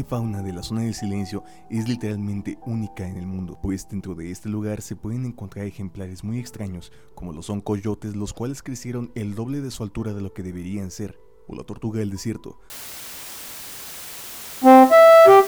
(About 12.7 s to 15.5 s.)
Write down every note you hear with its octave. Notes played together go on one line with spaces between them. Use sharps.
C4
E5
G4